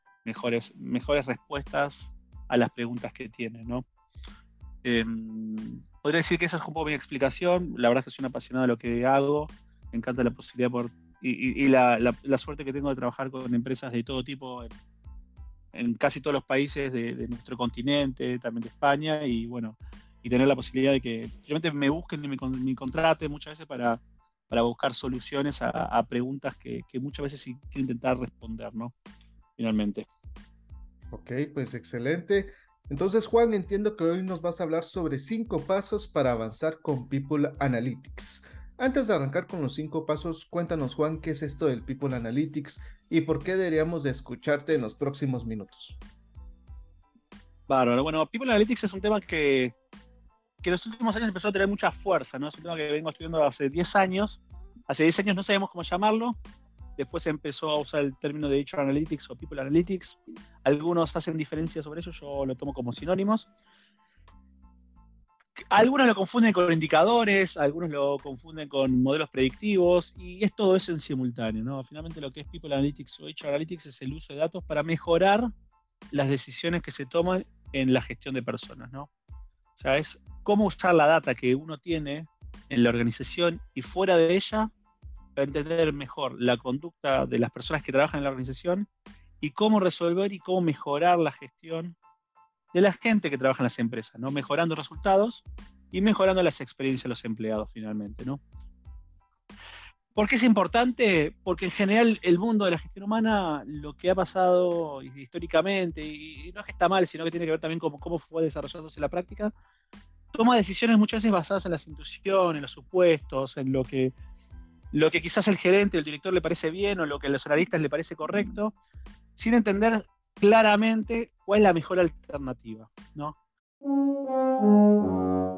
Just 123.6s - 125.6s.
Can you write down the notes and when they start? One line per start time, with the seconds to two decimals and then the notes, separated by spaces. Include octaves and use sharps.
123.83 C#4
124.25 C4
124.59 G#3
125.01 F#2